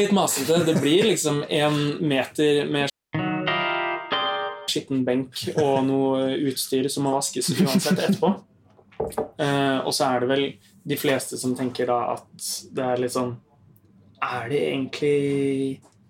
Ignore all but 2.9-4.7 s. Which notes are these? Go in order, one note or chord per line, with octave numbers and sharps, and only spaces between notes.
D#3 F#3
E4 F4 G4 A#4 D#5
G#4 A#4 D5 G5 C6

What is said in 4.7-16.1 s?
skitten benk og noe utstyr som må vaskes uansett etterpå. Eh, og så er det vel de fleste som tenker da at det er litt sånn Er det egentlig